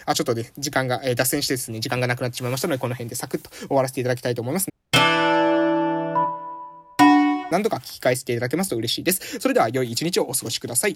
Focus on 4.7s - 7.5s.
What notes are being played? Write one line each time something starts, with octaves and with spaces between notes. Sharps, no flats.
E3 D4 E7 G7
B5
D4 F#4 B5 A#6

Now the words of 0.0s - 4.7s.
あ、ちょっとね、時間が、えー、脱線してですね、時間がなくなってしまいましたので、この辺でサクッと終わらせていただきたいと思います。